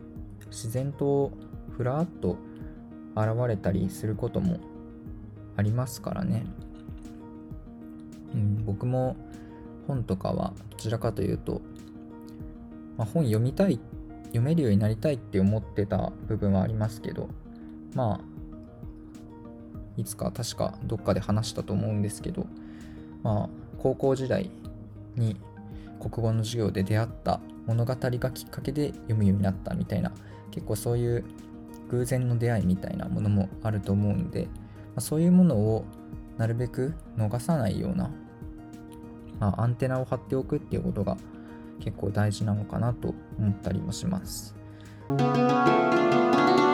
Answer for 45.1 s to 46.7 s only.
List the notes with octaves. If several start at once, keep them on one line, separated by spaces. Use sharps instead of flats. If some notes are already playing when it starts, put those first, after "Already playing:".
Already playing: C#3 C#4
B3
B3
C#4
F3 A3
D4 F4
B3
C#4
D4
F#4
D4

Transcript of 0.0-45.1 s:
自然とふらっと現れたりすることもありますからね。うん、僕も本とかはどちらかというと、まあ、本読みたい読めるようになりたいって思ってた部分はありますけどまあいつか確かどっかで話したと思うんですけどまあ高校時代に国語の授業で出会った物語がきっかけで読むようになったみたいな結構そういう偶然の出会いみたいなものもあると思うんで、まあ、そういうものをなるべく逃さないような、まあ、アンテナを張っておくっていうことが結構大事なのかなと思ったりもします。